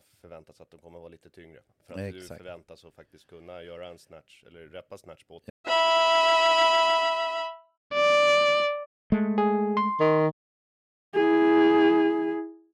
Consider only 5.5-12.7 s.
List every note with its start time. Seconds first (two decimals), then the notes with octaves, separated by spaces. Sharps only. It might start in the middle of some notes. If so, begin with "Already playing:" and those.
5.67 E5 B5
7.95 D5
9.12 G#3 A3
9.38 G#4
9.77 C6
10.00 D#3
11.15 E4 G#4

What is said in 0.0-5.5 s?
förväntas att de kommer vara lite tyngre. För att du Exakt. förväntas att faktiskt kunna göra en snatch, eller reppa snatch på 80